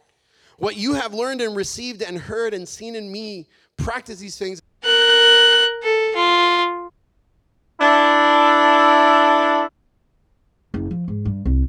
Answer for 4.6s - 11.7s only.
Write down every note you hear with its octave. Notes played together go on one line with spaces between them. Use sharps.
A#4 F#6
A4
F4
D4 E4 A4
F#1
F3
G#2
G2
C2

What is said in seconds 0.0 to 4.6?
What you have learned and received and heard and seen in me, practice these things,